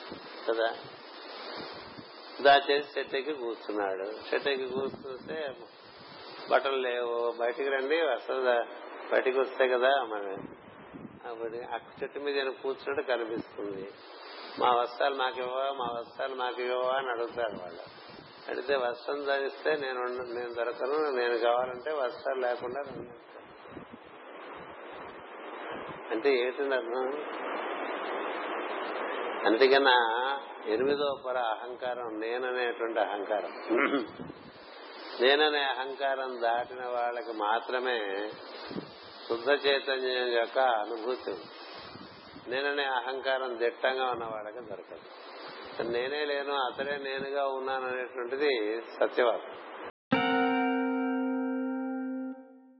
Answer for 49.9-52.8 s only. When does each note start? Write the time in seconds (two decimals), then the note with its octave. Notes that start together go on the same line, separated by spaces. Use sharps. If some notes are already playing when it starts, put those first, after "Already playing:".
50.12 C4 A#4 F#5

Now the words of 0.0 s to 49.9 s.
కదా? దాచేసి చెట్టెక్కి కూర్చున్నాడు. చెట్టెక్కి కూర్చుంటే బట్టలు లేవు. బయటికి రండి అసలు బయటికి వస్తే కదా మరి. అప్పుడు ఆ చెట్టు మీద కూర్చున్నట్టు కనిపిస్తుంది. మా వస్త్రాలు మాకు ఇవ్వవా? మా వస్త్రాలు మాకు ఇవ్వవా అని అడుగుతారు వాళ్ళు. అడిగితే వస్త్రం ధరిస్తే నేను నేను దొరకను నేను కావాలంటే వస్త్రాలు లేకుండా అంటే ఏంటండి అర్థం? అందుకన్నా ఎనిమిదో పొర అహంకారం నేననేటువంటి అహంకారం. నేననే అహంకారం దాటిన వాళ్ళకి మాత్రమే శుద్ధ చైతన్యం యొక్క అనుభూతి ఉంది. నేననే అహంకారం దిట్టంగా ఉన్న వాళ్ళకి దొరకదు. నేనే లేను అతడే నేనుగా ఉన్నాను అనేటువంటిది సత్యవాదం.